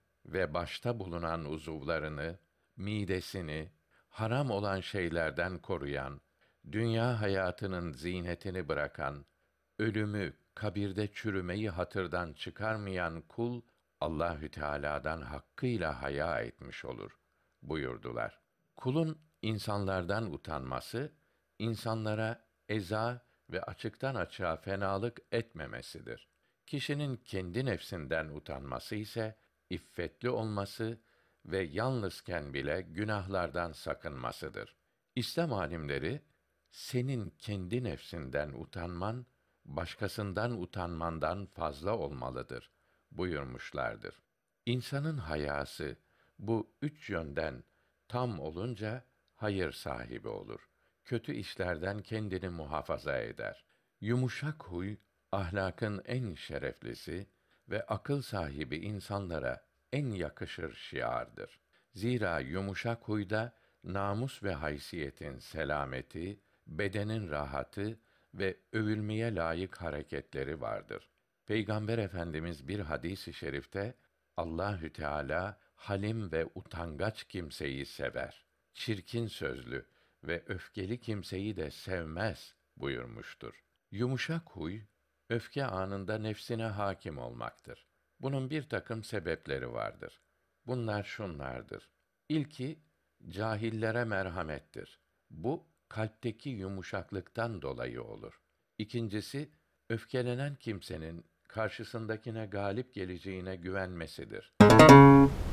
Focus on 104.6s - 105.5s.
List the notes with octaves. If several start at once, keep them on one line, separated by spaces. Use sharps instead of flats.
G#2
A2
D#3
C#3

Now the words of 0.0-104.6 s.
ve başta bulunan uzuvlarını, midesini haram olan şeylerden koruyan, dünya hayatının zinetini bırakan, ölümü, kabirde çürümeyi hatırdan çıkarmayan kul Allahü Teala'dan hakkıyla haya etmiş olur buyurdular. Kulun insanlardan utanması, insanlara eza ve açıktan açığa fenalık etmemesidir. Kişinin kendi nefsinden utanması ise iffetli olması ve yalnızken bile günahlardan sakınmasıdır. İslam alimleri senin kendi nefsinden utanman başkasından utanmandan fazla olmalıdır buyurmuşlardır. İnsanın hayası bu üç yönden tam olunca hayır sahibi olur. Kötü işlerden kendini muhafaza eder. Yumuşak huy ahlakın en şereflisi ve akıl sahibi insanlara en yakışır şiardır. Zira yumuşak huyda namus ve haysiyetin selameti, bedenin rahatı ve övülmeye layık hareketleri vardır. Peygamber Efendimiz bir hadisi i şerifte Allahü Teala halim ve utangaç kimseyi sever. Çirkin sözlü ve öfkeli kimseyi de sevmez buyurmuştur. Yumuşak huy öfke anında nefsine hakim olmaktır. Bunun bir takım sebepleri vardır. Bunlar şunlardır. İlki cahillere merhamettir. Bu kalpteki yumuşaklıktan dolayı olur. İkincisi öfkelenen kimsenin karşısındakine galip geleceğine güvenmesidir.